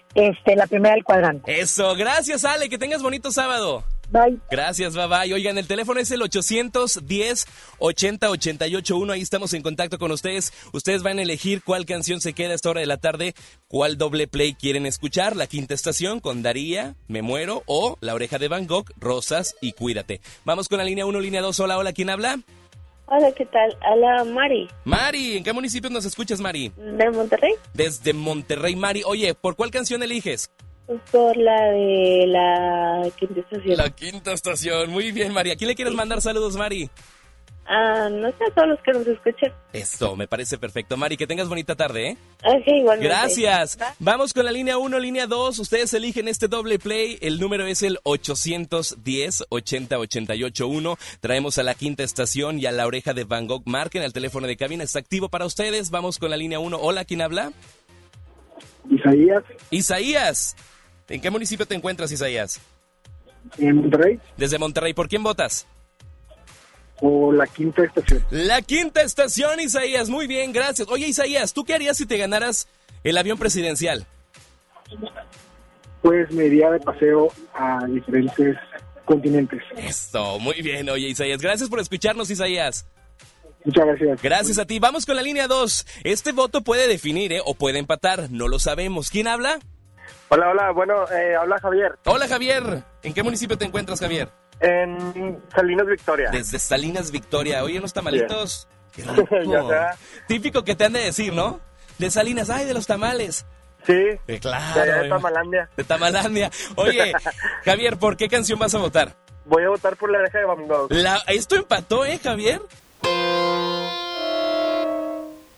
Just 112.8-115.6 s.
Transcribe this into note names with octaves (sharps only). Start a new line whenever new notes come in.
F3 F4 B4 C5
D#4 C#5 E5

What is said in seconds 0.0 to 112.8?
este, la primera del cuadrante. Eso, gracias Ale, que tengas bonito sábado. Bye. Gracias, bye bye. Oigan, el teléfono es el 810 80 881. Ahí estamos en contacto con ustedes. Ustedes van a elegir cuál canción se queda a esta hora de la tarde, cuál doble play quieren escuchar. La quinta estación con Daría, Me Muero o La Oreja de Van Gogh, Rosas y Cuídate. Vamos con la línea 1, línea 2. Hola, hola, ¿quién habla? Hola, ¿qué tal? Hola, Mari, Mari, ¿en qué municipio nos escuchas, Mari? de Monterrey, Desde Monterrey, Mari. Oye, ¿por cuál canción eliges? Por la de la quinta estación. La quinta estación. Muy bien, Mari. ¿A quién le quieres mandar saludos, Mari? Ah, no sé a todos los que nos escuchan. Eso, me parece perfecto. Mari, que tengas bonita tarde, ¿eh? Ok, igualmente. Gracias. Vamos con la línea 1, línea 2. Ustedes eligen este doble play. El número es el 810 80 88 1. Traemos a la quinta estación y a la oreja de Van Gogh. Marquen el teléfono de cabina. Está activo para ustedes. Vamos con la línea 1. Hola, ¿quién habla? Isaías, Isaías. ¿En qué municipio te encuentras, Isaías? en Monterrey, Desde Monterrey. ¿Por quién votas? o la quinta estación. La quinta estación, Isaías. Muy bien, gracias. Oye, Isaías, ¿tú qué harías si te ganaras el avión presidencial? Pues me iría de paseo a diferentes continentes. Esto, muy bien, oye, Isaías. Gracias por escucharnos, Isaías. Muchas gracias. Gracias a ti. Vamos con la línea 2. Este voto puede definir, ¿eh? O puede empatar. No lo sabemos. ¿Quién habla? Hola, hola, bueno, eh, habla Javier. Hola, Javier. ¿En qué municipio te encuentras, Javier? En Salinas Victoria. Desde Salinas, Victoria. Oye, unos tamalitos. Qué rico. Típico que te han de decir, ¿no? De Salinas, ay, de los tamales. Sí. Eh, claro. De, de. Tamalandia. De Tamalandia. Oye, Javier, ¿por qué canción vas a votar? Voy a votar por la oreja de Van Gogh. La- esto empató, ¿eh, Javier?